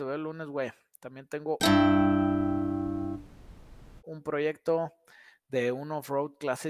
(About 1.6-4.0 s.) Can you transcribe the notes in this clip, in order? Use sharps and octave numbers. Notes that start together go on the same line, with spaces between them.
G2 E4 G5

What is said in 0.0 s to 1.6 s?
veo el lunes, güey. También tengo